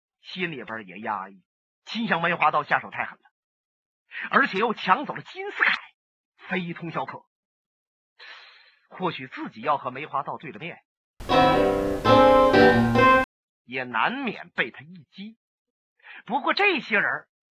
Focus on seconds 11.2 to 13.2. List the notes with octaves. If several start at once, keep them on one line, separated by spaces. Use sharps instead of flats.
D#3 C4 E4 F#4 C#5
G2 C3
C4 D4 G#4 A4 C5
E3 F#3 A#3 C#4 D4 G4
A#2
C4 C5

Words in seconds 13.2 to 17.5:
也难免被他一击。不过这些人